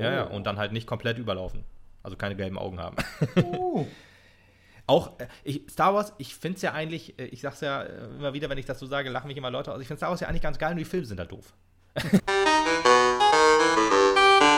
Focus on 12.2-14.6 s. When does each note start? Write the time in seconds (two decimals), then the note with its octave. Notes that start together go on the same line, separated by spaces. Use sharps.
12.28 G3
12.46 D#4
12.66 E3
12.85 B2
13.20 G#4
13.32 D#3
13.59 E3
13.76 A2
13.90 G2
14.16 G4
14.40 D3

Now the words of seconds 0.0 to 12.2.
Ja, ja, und dann halt nicht komplett überlaufen. Also keine gelben Augen haben. Oh. auch äh, ich, Star Wars, ich finde es ja eigentlich, äh, ich sag's ja äh, immer wieder, wenn ich das so sage, lachen mich immer Leute aus. Ich finde Star Wars ja eigentlich ganz geil, nur die Filme sind halt doof.